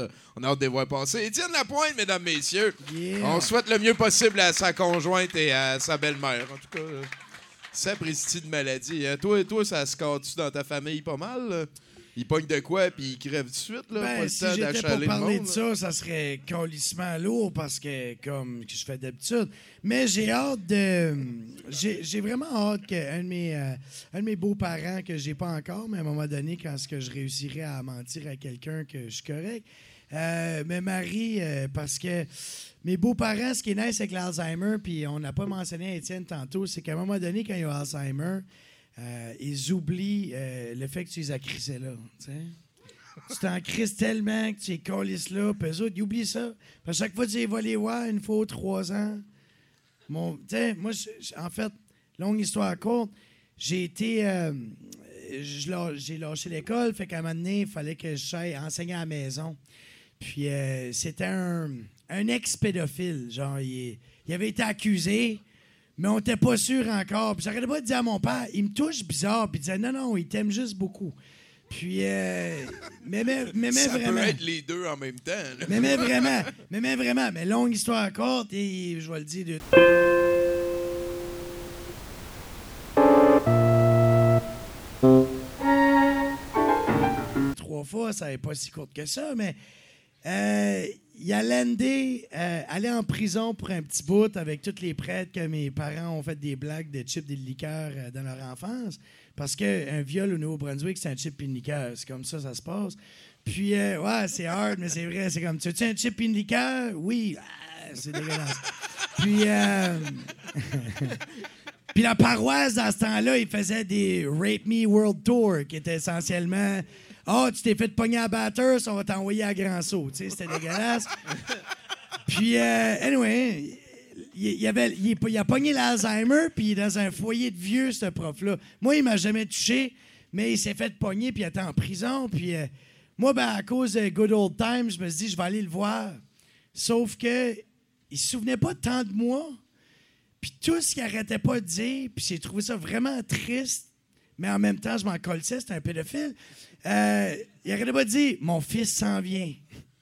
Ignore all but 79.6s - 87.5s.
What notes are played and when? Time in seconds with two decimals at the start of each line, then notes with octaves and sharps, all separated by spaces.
79.73 F4 C5
82.97 C#4 D4 G#4 A4 C5 D5
83.46 A#2 E5
85.03 C3
85.61 C#4 A#5
86.54 D4 E4 G4 A4 C#6
86.68 A4 A#4 C5 G#5
86.87 D#2 A2 C#3 A#3 C#4 D4
87.03 G5
87.17 A#1
87.35 C#3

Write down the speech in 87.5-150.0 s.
trois fois, ça n'est pas si courte que ça, mais euh, landé, euh, aller en prison pour un petit bout avec tous les prêtres que mes parents ont fait des blagues de chips et de liqueur euh, dans leur enfance. Parce qu'un viol au Nouveau-Brunswick, c'est un chip et une liqueur. C'est comme ça, ça se passe. Puis, euh, ouais, c'est hard, mais c'est vrai. C'est comme, tu veux un chip et une liqueur? Oui. Ah, c'est dégueulasse. Puis, euh, la paroisse, dans ce temps-là, ils faisaient des Rape Me World Tour, qui était essentiellement Ah, tu t'es fait pogner à batteur, on va t'envoyer à Grand Saut. Tu sais, c'était dégueulasse. Puis, euh, anyway, il, il avait, il, il a pogné l'Alzheimer, puis il est dans un foyer de vieux, ce prof-là. Moi, il m'a jamais touché, mais il s'est fait pogner, puis il était en prison. Puis, euh, moi, ben, à cause de Good Old Times, je me suis dit, je vais aller le voir. Sauf que il se souvenait pas tant de moi. Puis tout ce qu'il arrêtait pas de dire, puis j'ai trouvé ça vraiment triste mais en même temps, je m'en colissais, c'était un pédophile. Euh, il arrêtait pas de dire Mon fils s'en vient.